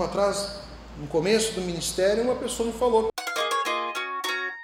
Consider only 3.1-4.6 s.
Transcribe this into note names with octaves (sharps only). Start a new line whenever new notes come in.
F#5
F5
A#3 F4 G#4 D#5
C#5
A#3 F4 G#4 D#5
C#4 F#4
C#4 F#4 A#5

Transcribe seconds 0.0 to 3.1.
atrás, no começo do ministério, uma pessoa me falou